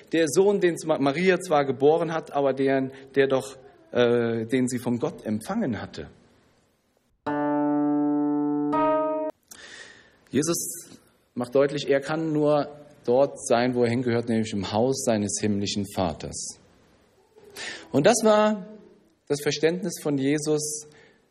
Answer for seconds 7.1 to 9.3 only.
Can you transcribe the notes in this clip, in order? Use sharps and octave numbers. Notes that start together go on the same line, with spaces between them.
D3
D#4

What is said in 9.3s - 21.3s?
Jesus macht deutlich, er kann nur dort sein, wo er hingehört, nämlich im Haus seines himmlischen Vaters. Und das war das Verständnis von Jesus,